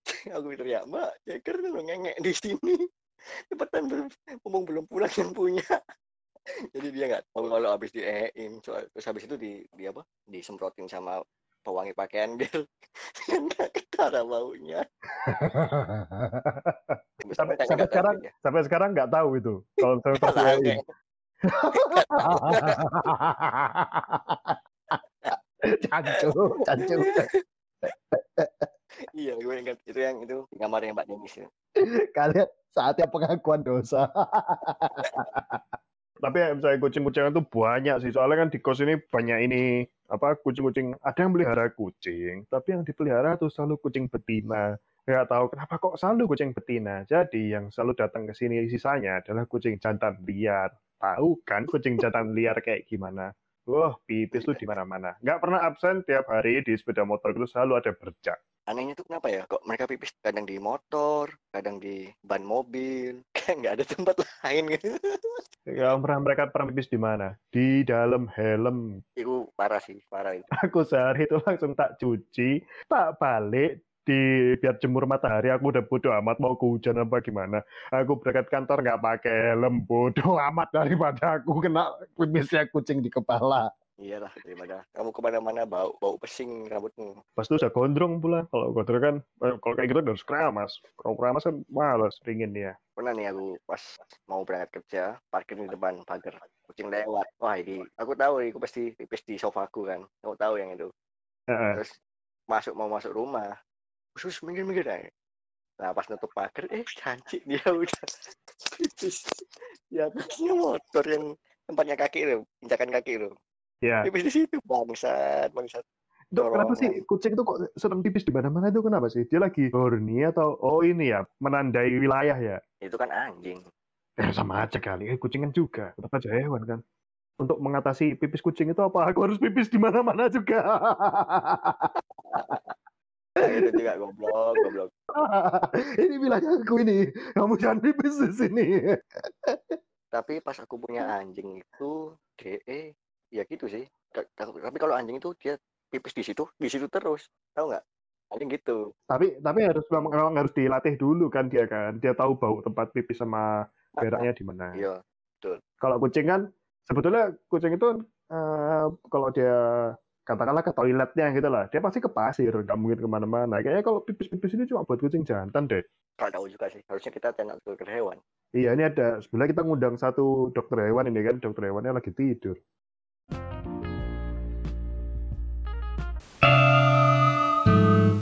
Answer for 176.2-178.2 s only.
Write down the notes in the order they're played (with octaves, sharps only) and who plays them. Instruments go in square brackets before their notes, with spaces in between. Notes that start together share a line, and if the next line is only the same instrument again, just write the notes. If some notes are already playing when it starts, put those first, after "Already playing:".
[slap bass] C3 [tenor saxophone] D4 [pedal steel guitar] E5 F5 [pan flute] D#6
[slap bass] G#2 F3 G3 [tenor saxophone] A3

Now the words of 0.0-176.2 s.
Aku teriak mbak jeker tuh ngengek di sini. Cepetan ngomong belum pulang yang punya. Jadi dia nggak tahu kalau habis di ee terus habis itu di, di apa? Disemprotin sama pewangi pakaian biar nggak ketara baunya sampai sampai sekarang dia. sampai sekarang nggak tahu itu kalau kayak- cancu cancu iya gue ingat itu yang itu di kamarnya Mbak Denis ya. kalian saatnya pengakuan dosa tapi ya, misalnya kucing-kucingan tuh banyak sih soalnya kan di kos ini banyak ini apa kucing-kucing. Ada yang pelihara kucing tapi yang dipelihara tuh selalu kucing betina. Nggak tahu kenapa kok selalu kucing betina. Jadi yang selalu datang ke sini sisanya adalah kucing jantan liar. Tahu kan kucing jantan liar kayak gimana? Wah pipis tuh di mana-mana. Nggak pernah absen tiap hari di sepeda motor itu selalu ada bercak anehnya tuh kenapa ya kok mereka pipis kadang di motor kadang di ban mobil kayak nggak ada tempat lain gitu Ya, pernah mereka pernah pipis di mana? Di dalam helm. itu parah sih parah itu Aku sehari itu langsung tak cuci, tak balik di biar jemur matahari. Aku udah bodo amat mau kehujan apa gimana. Aku berangkat kantor nggak pakai helm, bodo amat daripada aku kena pipisnya kucing di kepala. Iyalah daripada kamu ke mana-mana bau bau pesing rambutmu. Pas itu udah gondrong pula. Kalau gondrong kan, eh, kalau kayak gitu harus keramas. Kalau keramas kan malas ringin dia. pernah nih aku pas mau berangkat kerja parkir di depan pagar kucing lewat. Wah ini aku tahu ini aku pasti pipis di sofaku kan. Aku tahu yang itu. Heeh. terus masuk mau masuk rumah. Khusus minggir minggir aja nah pas nutup pagar eh cantik dia udah. Atasnya motor yang tempatnya kaki itu injakan kaki itu Ya, pipis di situ bangsat bangsat itu kenapa sih kucing itu kok sering pipis di mana-mana itu kenapa sih? Dia lagi horny atau oh ini ya menandai wilayah ya? itu kan anjing Ya sama aja kali, eh, kucing kan juga, tetap aja hewan kan. Untuk mengatasi pipis kucing itu apa? Aku harus pipis di mana-mana juga. Itu juga goblok goblok ini wilayah aku ini, kamu jangan pipis di sini. tapi pas aku punya anjing itu DE ya gitu sih. Tapi kalau anjing itu dia pipis di situ di situ terus. Tahu nggak? Anjing gitu. Tapi tapi harus memang memang harus dilatih dulu kan dia kan, dia tahu bau tempat pipis sama beraknya di mana. iya Kalau kucing kan sebetulnya kucing itu eh, kalau dia katakanlah ke toiletnya gitu lah, dia pasti ke pasir, nggak mungkin ke mana-mana. Kayaknya kalau pipis-pipis ini cuma buat kucing jantan deh. kalau tahu juga sih. Harusnya kita tanya ke dokter hewan. Iya, ini ada sebenarnya kita ngundang satu dokter hewan ini kan, dokter hewannya lagi tidur.